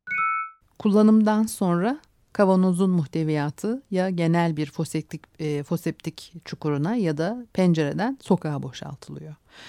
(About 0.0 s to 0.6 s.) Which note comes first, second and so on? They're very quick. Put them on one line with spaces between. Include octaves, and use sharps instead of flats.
F#6 C#7 D#7 E6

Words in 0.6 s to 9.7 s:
Kullanımdan sonra kavanozun muhteviyatı ya genel bir foseptik, e, foseptik çukuruna ya da pencereden sokağa boşaltılıyor.